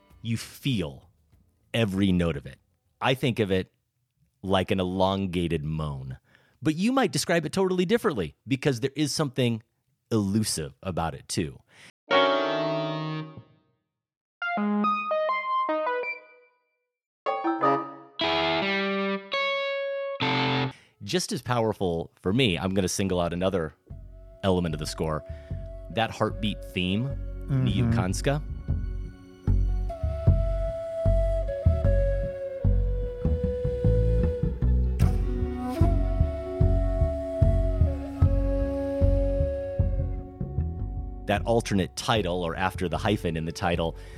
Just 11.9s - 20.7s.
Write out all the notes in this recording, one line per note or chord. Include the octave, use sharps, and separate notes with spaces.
D#3 C#4 D4 F#4 A4 A#4 C#5 E5
F5
G#3
D#6
D#5
C6
D#4
B4
D7
A4 C#5 G5
E4 G5 E6
C#3 B4 D5 D#5 A#5 D#6
E4 G#4
G3
C#5
C3 A4